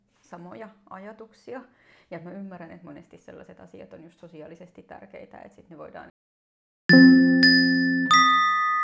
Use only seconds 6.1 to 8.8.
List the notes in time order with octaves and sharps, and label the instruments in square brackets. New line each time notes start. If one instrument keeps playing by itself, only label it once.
[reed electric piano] F3 C4 [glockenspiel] A6
[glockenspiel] A6
D#6 B6